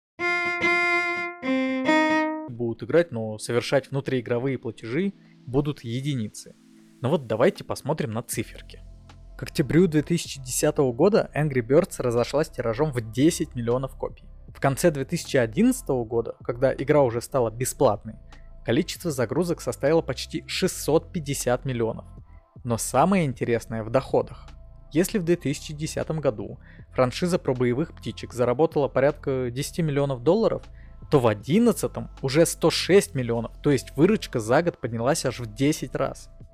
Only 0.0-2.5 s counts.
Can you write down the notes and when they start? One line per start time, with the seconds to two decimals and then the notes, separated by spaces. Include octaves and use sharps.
0.20 F4
0.61 F4
1.44 C4
1.85 D#4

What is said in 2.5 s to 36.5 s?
будут играть, но совершать внутриигровые платежи будут единицы. Но вот давайте посмотрим на циферки. К октябрю 2010 года Angry Birds разошлась тиражом в 10 миллионов копий. В конце 2011 года, когда игра уже стала бесплатной, количество загрузок составило почти 650 миллионов. Но самое интересное в доходах. Если в 2010 году франшиза про боевых птичек заработала порядка 10 миллионов долларов, то в 2011 уже 106 миллионов, то есть выручка за год поднялась аж в 10 раз.